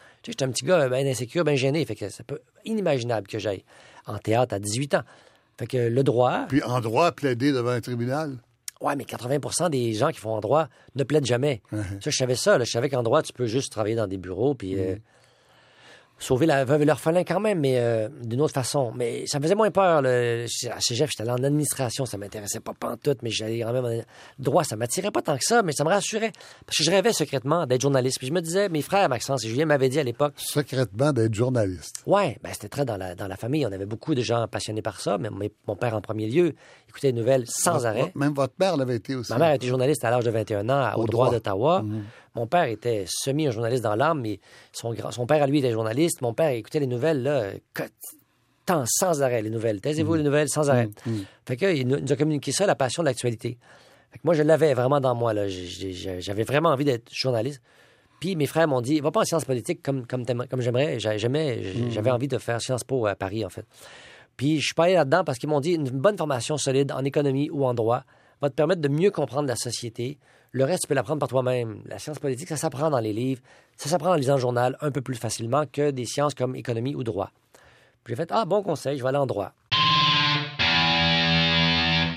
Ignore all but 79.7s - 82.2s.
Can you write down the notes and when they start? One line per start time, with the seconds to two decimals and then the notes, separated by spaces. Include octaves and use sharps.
79.72 D3 C6
80.61 E2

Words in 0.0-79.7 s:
Tu sais, j'étais un petit gars bien insécure, bien gêné, fait que c'est pas inimaginable que j'aille en théâtre à 18 ans. Fait que le droit, Puis en droit, plaider devant un tribunal? Ouais, mais 80% des gens qui font en droit ne plaident jamais. Ça, je savais ça. là. Je savais qu'en droit, tu peux juste travailler dans des bureaux. Puis, euh, sauver la veuve et l'orphelin quand même, mais euh, d'une autre façon. Mais ça me faisait moins peur. Le, à Cégep, j'étais allé en administration, ça m'intéressait pas pantoute, mais j'allais quand même en droit, ça m'attirait pas tant que ça, mais ça me rassurait. Parce que je rêvais secrètement d'être journaliste. Puis je me disais, mes frères, Maxence et Julien m'avaient dit à l'époque... Secrètement d'être journaliste. Ouais, ben c'était très dans la, dans la famille. On avait beaucoup de gens passionnés par ça, mais mon père en premier lieu écoutait les nouvelles sans arrêt. Même votre mère l'avait été aussi. Ma mère était journaliste à l'âge de 21 ans au, droit, d'Ottawa. Mhm. Mon père était semi journaliste dans l'âme, mais son, son père à lui était journaliste. Mon père écoutait les nouvelles, là, tant, sans arrêt, les nouvelles. Taisez-vous mm. les nouvelles sans arrêt. Mm. Mm. Fait que, il nous, a communiqué ça, la passion de l'actualité. Fait que moi, je l'avais vraiment dans moi, là. J'avais vraiment envie d'être journaliste. Puis mes frères m'ont dit, va pas en sciences politiques comme, comme, comme j'aimerais. J'avais envie de faire Sciences Po à Paris, en fait. Puis je suis pas allé là-dedans parce qu'ils m'ont dit, une bonne formation solide en économie ou en droit va te permettre de mieux comprendre la société. Le reste, tu peux l'apprendre par toi-même. La science politique, ça s'apprend dans les livres. Ça s'apprend en lisant le journal un peu plus facilement que des sciences comme économie ou droit. J'ai fait, ah, bon conseil, je vais aller en droit.